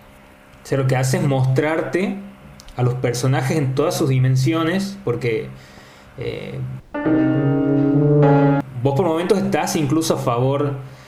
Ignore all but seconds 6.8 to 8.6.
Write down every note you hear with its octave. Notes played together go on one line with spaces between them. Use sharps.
D4
C3 D#3 D#4
C#3
C#3
D3
C#3 C#4